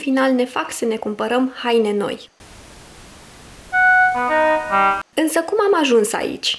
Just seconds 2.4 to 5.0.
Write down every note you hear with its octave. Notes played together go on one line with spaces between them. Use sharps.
F#5
B3
D#4
G3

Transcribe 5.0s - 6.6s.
Însă cum am ajuns aici?